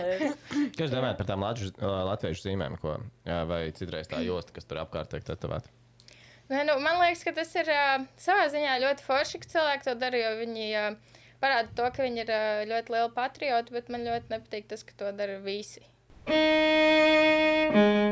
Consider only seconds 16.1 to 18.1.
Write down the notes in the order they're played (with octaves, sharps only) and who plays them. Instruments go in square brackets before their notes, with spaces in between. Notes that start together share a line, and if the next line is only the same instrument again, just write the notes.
[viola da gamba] D#4
G#3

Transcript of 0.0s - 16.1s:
redzējis. Ko jūs domājat par tām latvieču, latviešu zīmēm, ko, jā, vai citreiz tā josta, kas tur apkārt tiek tetovēta? Nē, nu, man liekas, ka tas ir uh, savā ziņā ļoti forši, ka cilvēki to dara, jo viņi uh, parāda to, ka viņi ir uh, ļoti lieli patrioti, bet man ļoti nepatīk tas, ka to dara visi.